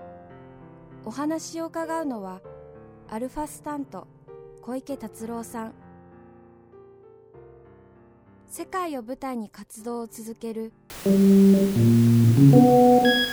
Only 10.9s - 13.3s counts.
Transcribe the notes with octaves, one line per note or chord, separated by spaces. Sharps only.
G3
A#2
C#3
B3
G#6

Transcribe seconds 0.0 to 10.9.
お話を伺うのはアルファスタント小池達郎さん。世界を舞台に活動を続ける